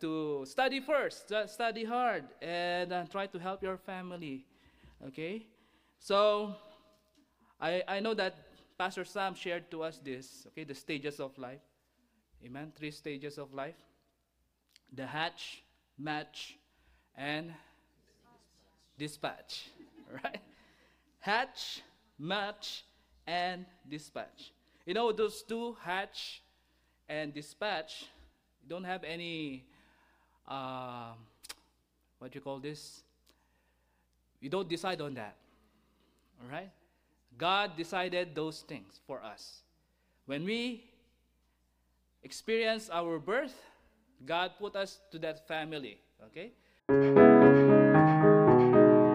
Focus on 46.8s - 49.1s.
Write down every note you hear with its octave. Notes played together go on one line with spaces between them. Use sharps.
C#3
G#3 B3 E4
C#3
G#3 D#4
D#3
G#3 D#4
B2
G#3 D#4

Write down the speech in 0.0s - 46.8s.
to study first, study hard, and uh, try to help your family. Okay? So, I, I know that Pastor Sam shared to us this, okay, the stages of life. Amen? Three stages of life the hatch, match, and dispatch. Right? Hatch, match, and dispatch. You know, those two, hatch and dispatch, you don't have any, uh, what you call this? You don't decide on that. All right? God decided those things for us. When we experience our birth, God put us to that family. Okay?